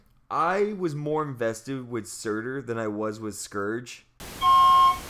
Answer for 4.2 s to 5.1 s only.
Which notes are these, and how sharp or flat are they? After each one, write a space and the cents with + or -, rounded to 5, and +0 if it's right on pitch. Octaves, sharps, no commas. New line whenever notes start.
F#5 +0 C6 +35